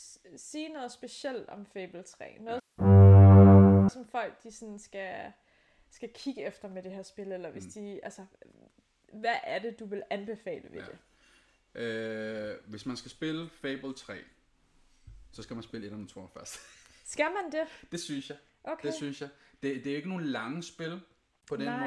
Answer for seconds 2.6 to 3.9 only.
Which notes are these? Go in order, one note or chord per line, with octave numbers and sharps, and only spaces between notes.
G2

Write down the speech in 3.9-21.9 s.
som folk de sådan skal, skal kigge efter med det her spil, eller hvis Mm. de, altså, hvad er det, du vil anbefale ved Ja. det? Øh, hvis man skal spille Fable 3, så skal man spille 1 og 2 først. Skal man det? det synes jeg. Okay. Det synes jeg. Det, det er ikke nogen lange spil på den Nej.